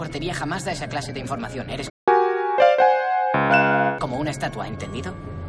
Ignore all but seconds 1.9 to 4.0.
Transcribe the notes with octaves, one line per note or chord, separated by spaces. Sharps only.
F#4 G4 A#4 G#5
C5 D5 F5
C5 F#5 G#5
C#2
C#2 F5 F#6 E7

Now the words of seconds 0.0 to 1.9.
portería jamás da esa clase de información. Eres